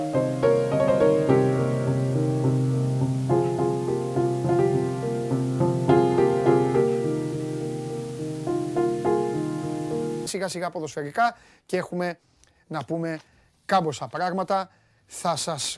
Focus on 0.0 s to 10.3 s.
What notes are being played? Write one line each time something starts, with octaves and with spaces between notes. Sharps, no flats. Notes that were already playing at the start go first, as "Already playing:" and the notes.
Already playing: D#3 C#5 F5
C3 C5 D#5
A#3 A#4 C#5
C3 D#5
C#5
C5 D#5
D#3 A#4 C#5
C3 G4 A#4
A#3
C3
D#3
C3
A#3
C3
F3 F4 G#4
C3 F4 G#4
A#3 G4
C3 F4
F3 F4
G4
C3
A#3
C3
F3
C3 F4 G#4
A#3 G4
C3 F4 G#4
A#3 G4
D#3
D#3
A#3
A#3
D#3
D#3 F4
A#3 F4
A#3 F4 G#4
D#3
D#3
A#3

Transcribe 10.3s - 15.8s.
σιγά σιγά ποδοσφαιρικά και έχουμε να πούμε κάμποσα πράγματα θα σας